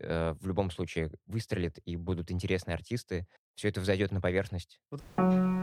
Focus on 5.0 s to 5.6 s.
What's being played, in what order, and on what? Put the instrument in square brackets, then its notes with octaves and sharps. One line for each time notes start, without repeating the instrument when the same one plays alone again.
[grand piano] F#3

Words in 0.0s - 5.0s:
э, в любом случае выстрелит и будут интересные артисты, все это взойдет на поверхность. Вот